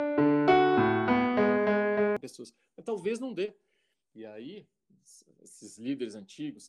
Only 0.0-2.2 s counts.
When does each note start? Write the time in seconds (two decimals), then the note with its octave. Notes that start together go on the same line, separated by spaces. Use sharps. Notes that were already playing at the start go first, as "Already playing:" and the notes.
Already playing: D4
0.18 D3
0.48 F#4
0.77 A2
1.08 B3
1.37 G#3
1.67 G#3
1.97 G#3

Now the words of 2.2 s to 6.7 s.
pessoas, mas talvez não dê. E aí, esses líderes antigos